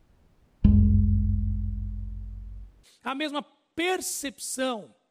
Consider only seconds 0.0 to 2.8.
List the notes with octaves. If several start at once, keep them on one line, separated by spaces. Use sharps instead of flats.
G1 C#2 F#2 G#3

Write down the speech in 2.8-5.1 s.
a mesma percepção,